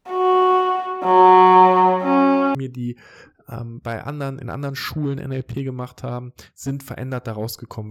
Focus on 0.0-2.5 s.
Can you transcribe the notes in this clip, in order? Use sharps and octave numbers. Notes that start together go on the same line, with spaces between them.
F#4
F#3
C#4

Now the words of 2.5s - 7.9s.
mir, die ähm, bei anderen, in anderen Schulen NLP gemacht haben, sind verändert da rausgekommen,